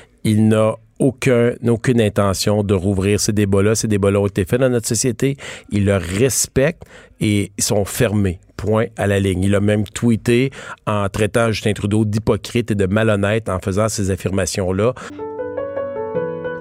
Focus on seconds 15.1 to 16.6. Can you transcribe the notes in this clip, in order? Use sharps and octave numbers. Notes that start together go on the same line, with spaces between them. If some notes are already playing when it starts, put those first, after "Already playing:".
Already playing: G2
A4
G2 B4
C#5
B3 C#5
A4
E3 B4
B4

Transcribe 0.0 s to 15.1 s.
Il n'a aucun, aucune intention de rouvrir ces débats-là. Ces débats-là ont été faits dans notre société. Il le respecte et ils sont fermés. Point à la ligne. Il a même tweeté en traitant Justin Trudeau d'hypocrite et de malhonnête en faisant ces affirmations-là,